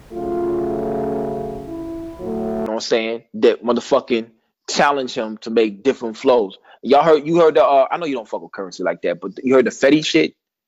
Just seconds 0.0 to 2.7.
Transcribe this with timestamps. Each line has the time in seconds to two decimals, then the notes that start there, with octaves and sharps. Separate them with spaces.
0.12 C#3 F#3 A3 F4
1.68 E4
2.19 A2 F#3 A3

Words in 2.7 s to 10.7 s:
know what I'm saying? That motherfucking challenge him to make different flows. Y'all heard you heard the uh, I know you don't fuck with Curren$y like that, but you heard the Fetti shit?